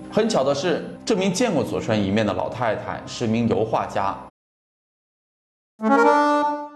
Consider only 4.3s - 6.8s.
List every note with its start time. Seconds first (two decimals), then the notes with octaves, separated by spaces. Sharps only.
5.82 A3
5.89 C#4
5.96 A#4
6.03 D4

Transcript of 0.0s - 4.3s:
很巧的是，这名见过佐川一面的老太太是名油画家。